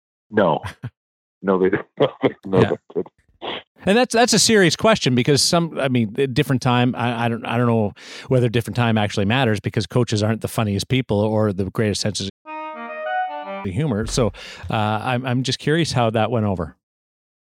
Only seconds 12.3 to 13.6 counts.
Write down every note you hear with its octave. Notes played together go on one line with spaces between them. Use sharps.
D#4
A#3
D#5
F#5
D4
G3